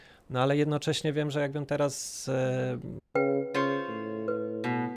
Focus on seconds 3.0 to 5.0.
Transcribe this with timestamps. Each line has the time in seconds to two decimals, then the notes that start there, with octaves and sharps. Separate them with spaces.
3.15 C#3 B4 G5
3.54 C#3 F4 C5 C#5
3.89 A2
4.28 B4
4.64 B2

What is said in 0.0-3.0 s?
No ale jednocześnie wiem, że jakbym teraz e,